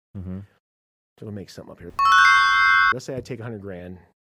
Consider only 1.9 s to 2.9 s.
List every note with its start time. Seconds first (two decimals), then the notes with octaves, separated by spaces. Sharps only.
1.99 C#6
2.05 E6
2.12 F#6
2.18 G6
2.25 C7